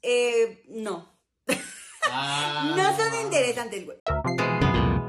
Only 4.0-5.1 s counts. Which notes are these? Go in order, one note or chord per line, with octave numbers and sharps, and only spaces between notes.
D2 A#4 E5
C3 F3 C7
B2 E3 G#3
F#2 C#3 B3
C2 F2 A#2